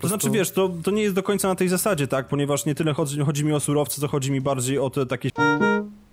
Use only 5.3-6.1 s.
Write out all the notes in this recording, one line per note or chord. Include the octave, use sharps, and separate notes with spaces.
D3 A#4
G#3 A#4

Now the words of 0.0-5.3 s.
To znaczy, wiesz, to, to nie jest do końca na tej zasadzie, tak? Ponieważ nie tyle chodzi, chodzi mi o surowce, co chodzi mi bardziej o te takie